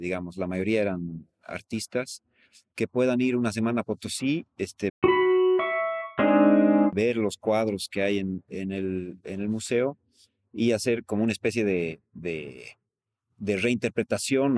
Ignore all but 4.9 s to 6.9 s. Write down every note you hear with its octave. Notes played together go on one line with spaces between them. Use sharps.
F#4 B5
E5 C#6
G#3 C4 D4 D#4 G#4